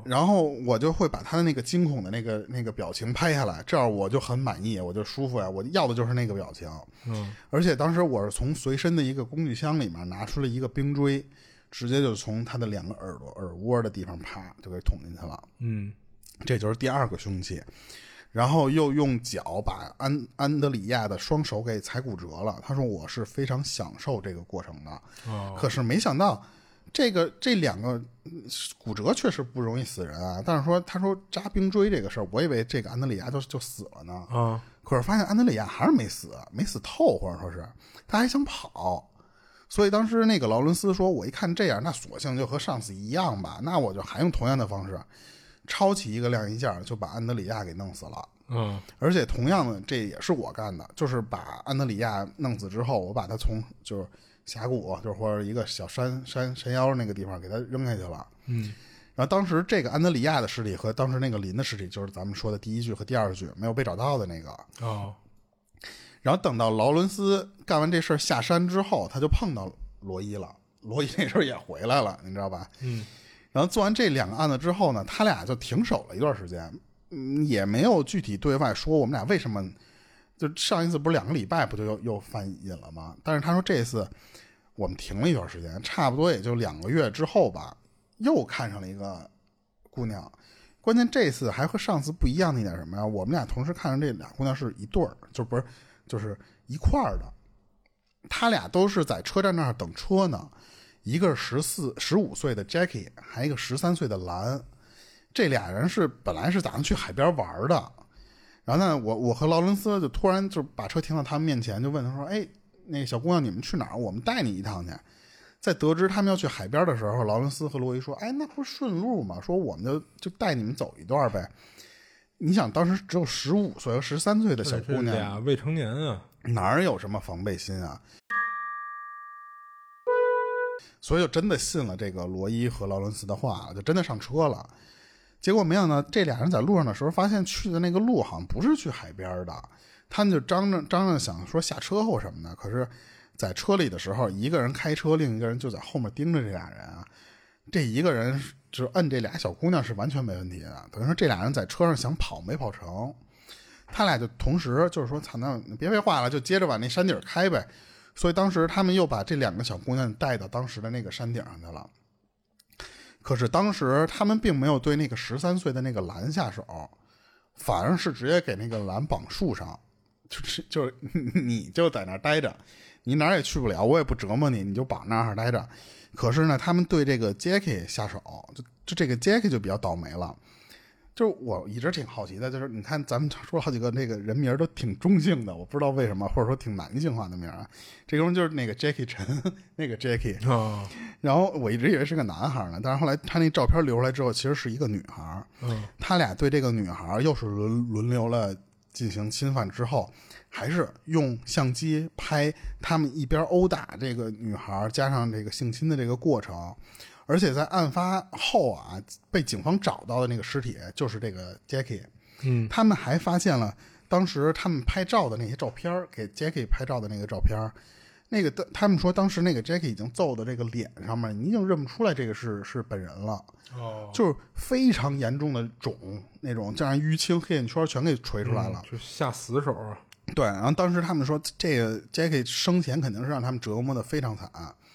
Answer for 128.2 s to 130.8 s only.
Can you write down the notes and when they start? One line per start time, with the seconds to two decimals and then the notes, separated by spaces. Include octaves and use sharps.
128.30 D6 G#6 A#6
130.07 A4 B4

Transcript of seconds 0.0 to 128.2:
然后我就会把他的那个惊恐的那个那个表情拍下来，这样我就很满意，我就舒服呀。我要的就是那个表情。嗯。而且当时我是从随身的一个工具箱里面拿出了一个冰锥，直接就从他的两个耳朵耳窝的地方啪就给捅进去了。嗯，这就是第二个凶器。然后又用脚把安安德里亚的双手给踩骨折了。他说：“我是非常享受这个过程的。”可是没想到，这个这两个骨折确实不容易死人啊。但是说，他说扎冰锥这个事儿，我以为这个安德里亚就就死了呢。啊！可是发现安德里亚还是没死，没死透，或者说是他还想跑。所以当时那个劳伦斯说：“我一看这样，那索性就和上次一样吧。那我就还用同样的方式。”抄起一个晾衣架，就把安德里亚给弄死了。嗯，而且同样的，这也是我干的，就是把安德里亚弄死之后，我把他从就是峡谷，就是或者一个小山山山腰那个地方给他扔下去了。嗯，然后当时这个安德里亚的尸体和当时那个林的尸体，就是咱们说的第一具和第二具没有被找到的那个。哦，然后等到劳伦斯干完这事儿下山之后，他就碰到罗伊了。罗伊那时候也回来了，你知道吧？嗯。然后做完这两个案子之后呢，他俩就停手了一段时间，嗯，也没有具体对外说我们俩为什么。就上一次不是两个礼拜不就又又犯瘾了吗？但是他说这次我们停了一段时间，差不多也就两个月之后吧，又看上了一个姑娘。关键这次还和上次不一样的一点什么呀？我们俩同时看上这俩姑娘是一对儿，就不是就是一块儿的。他俩都是在车站那儿等车呢。一个是十四、十五岁的 Jackie，还一个十三岁的兰，这俩人是本来是打算去海边玩的。然后呢，我我和劳伦斯就突然就把车停到他们面前，就问他说：“哎，那小姑娘，你们去哪儿？我们带你一趟去。”在得知他们要去海边的时候，劳伦斯和罗伊说：“哎，那不是顺路吗？说我们就就带你们走一段呗。”你想，当时只有十五岁和十三岁的小姑娘，俩未成年啊，哪有什么防备心啊？